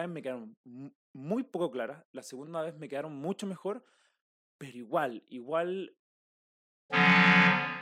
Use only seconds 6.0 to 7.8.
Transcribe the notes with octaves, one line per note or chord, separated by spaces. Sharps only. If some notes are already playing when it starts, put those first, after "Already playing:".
D3 F3 F#3 B3 C#4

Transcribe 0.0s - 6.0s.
vez me quedaron mu- muy poco claras, la segunda vez me quedaron mucho mejor, pero igual, igual